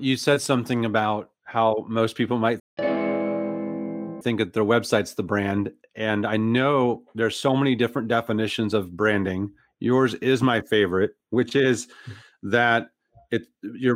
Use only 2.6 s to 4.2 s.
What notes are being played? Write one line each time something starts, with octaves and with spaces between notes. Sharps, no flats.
E3 G#3 C4 D5 C#7